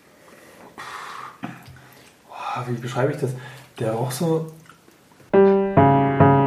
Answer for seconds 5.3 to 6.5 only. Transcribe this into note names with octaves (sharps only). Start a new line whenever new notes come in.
G3
C#3
C#3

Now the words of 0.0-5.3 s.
Boah, Wie beschreibe ich das? Der roch so